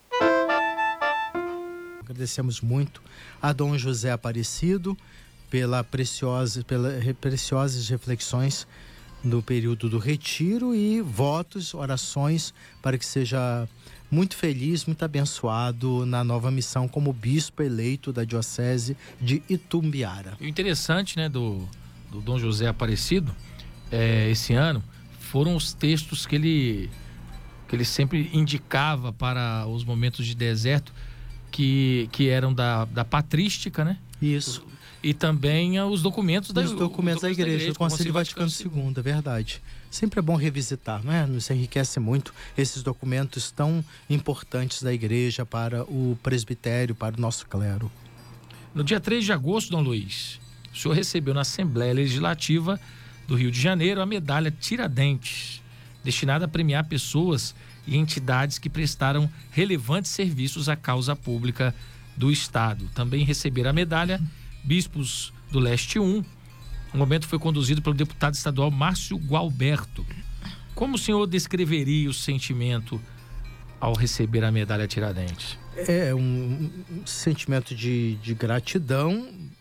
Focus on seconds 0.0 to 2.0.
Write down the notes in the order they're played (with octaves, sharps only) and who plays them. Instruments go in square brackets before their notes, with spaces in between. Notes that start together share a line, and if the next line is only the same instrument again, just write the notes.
[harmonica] B4
[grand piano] E4 [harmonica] F4 A4 C5
[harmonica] D5 F5 A5
A5
D5 F5 A5
[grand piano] F4